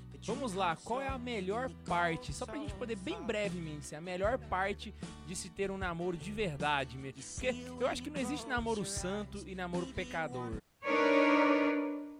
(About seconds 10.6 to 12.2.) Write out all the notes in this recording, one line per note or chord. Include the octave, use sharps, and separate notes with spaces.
D4 D#4 A#4 B4 C#5 D5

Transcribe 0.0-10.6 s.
vamos lá, qual é a melhor parte? Só pra gente poder bem brevemente, ser a melhor parte de se ter um namoro de verdade mesmo. Porque eu acho que não existe namoro santo e namoro pecador.